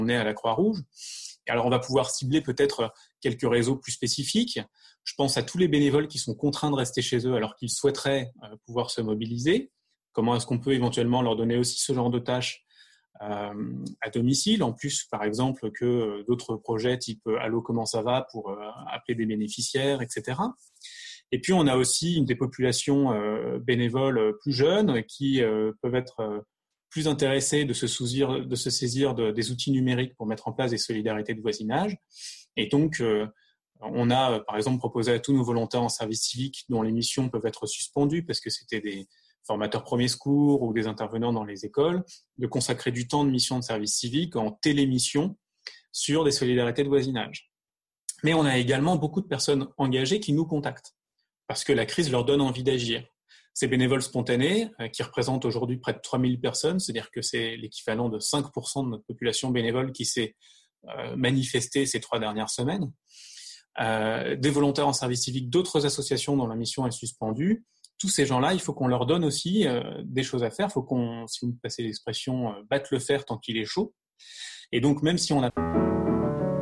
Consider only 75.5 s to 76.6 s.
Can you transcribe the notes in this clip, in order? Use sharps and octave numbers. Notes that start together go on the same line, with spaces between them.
E2
B2 F#3 A3 E4
E2
B2 F#3 A3 E4
D3
F#3 C#4